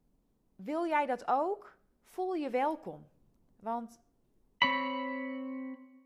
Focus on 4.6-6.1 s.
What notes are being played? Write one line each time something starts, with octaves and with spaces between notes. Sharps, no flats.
C4 C#5 B5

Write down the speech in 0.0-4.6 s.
wil jij dat ook? Voel je welkom. Want